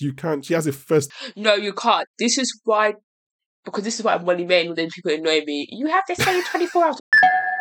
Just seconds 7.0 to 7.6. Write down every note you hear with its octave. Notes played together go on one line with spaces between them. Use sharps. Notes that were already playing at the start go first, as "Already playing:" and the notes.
A6
G#6
F#5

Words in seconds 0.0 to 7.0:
You can't. She has a first. No, you can't. This is why, because this is why I'm money man. When then people annoy me, you have to stay 24 hours.